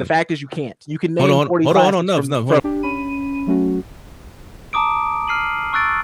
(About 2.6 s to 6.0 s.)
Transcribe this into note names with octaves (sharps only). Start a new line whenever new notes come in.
D4 G4
C#4 B5 D#7
F#3 A3 C#4 F#4
A5 A#5 D6 D#6 D7
F6 C7 D#7 F#7
C#6 E6 F#6 A6 D7